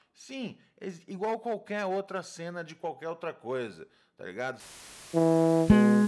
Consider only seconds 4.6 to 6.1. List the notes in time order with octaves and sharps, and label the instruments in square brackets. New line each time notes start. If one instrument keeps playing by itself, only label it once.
[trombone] E3
[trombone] B2 [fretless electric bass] G#3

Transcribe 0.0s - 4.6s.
Sim, igual qualquer outra cena de qualquer outra coisa, tá ligado?